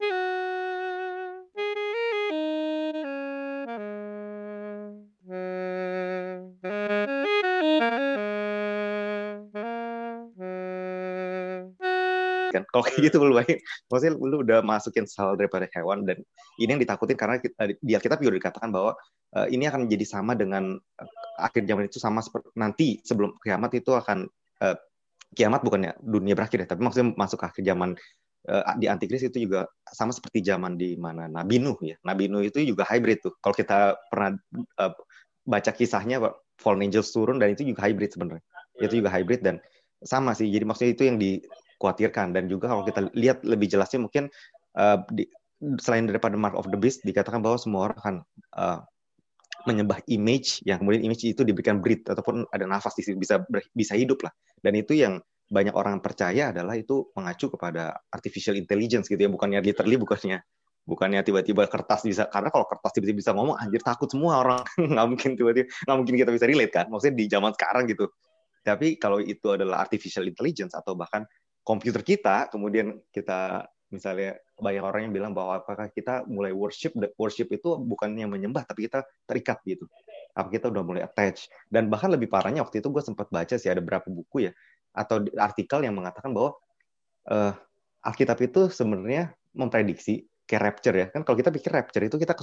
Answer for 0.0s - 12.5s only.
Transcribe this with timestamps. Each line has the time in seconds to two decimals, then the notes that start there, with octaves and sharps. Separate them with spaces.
0.01 G#4
0.10 F#4
1.57 G#4
1.75 G#4
1.94 A#4
2.12 G#4
2.30 D#4
2.93 D#4
3.03 C#4
3.66 A#3
3.77 G#3
5.23 F#3
6.64 F#3
6.70 G#3
6.88 G#3
7.06 C#4
7.25 G#4
7.43 F#4
7.61 D#4
7.80 A#3
7.90 A#3
7.98 C#4
8.16 G#3
9.55 G#3
9.63 A#3
10.36 F#3
11.82 F#4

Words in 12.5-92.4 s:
kan? Kalau kayak gitu lu baik maksudnya lu udah masukin sel daripada hewan dan ini yang ditakutin karena kita, di Alkitab juga dikatakan bahwa uh, ini akan menjadi sama dengan uh, akhir zaman itu sama seperti nanti sebelum kiamat itu akan uh, kiamat bukannya dunia berakhir ya, tapi maksudnya masuk ke akhir zaman uh, di antikris itu juga sama seperti zaman di mana Nabi Nuh ya. Nabi Nuh itu juga hybrid tuh. Kalau kita pernah uh, baca kisahnya fallen angels turun dan itu juga hybrid sebenarnya. Hmm. Itu juga hybrid dan sama sih. Jadi maksudnya itu yang dikhawatirkan dan juga kalau kita lihat lebih jelasnya mungkin uh, di, selain daripada mark of the beast dikatakan bahwa semua orang akan uh, menyembah image yang kemudian image itu diberikan breath ataupun ada nafas di bisa bisa hidup lah. Dan itu yang banyak orang percaya adalah itu mengacu kepada artificial intelligence gitu ya, bukannya literally bukannya bukannya tiba-tiba kertas bisa karena kalau kertas tiba-tiba bisa ngomong anjir takut semua orang. Nggak mungkin tiba-tiba nggak mungkin kita bisa relate kan? Maksudnya di zaman sekarang gitu. Tapi kalau itu adalah artificial intelligence atau bahkan komputer kita kemudian kita misalnya banyak orang yang bilang bahwa apakah kita mulai worship worship itu bukannya menyembah tapi kita terikat gitu. Apa kita udah mulai attach. Dan bahkan lebih parahnya waktu itu gue sempat baca sih ada beberapa buku ya atau artikel yang mengatakan bahwa uh, Alkitab itu sebenarnya memprediksi kayak rapture ya kan kalau kita pikir rapture itu kita ke